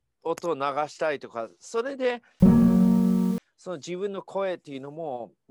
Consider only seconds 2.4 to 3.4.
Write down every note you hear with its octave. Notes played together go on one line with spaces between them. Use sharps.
F#3 A#3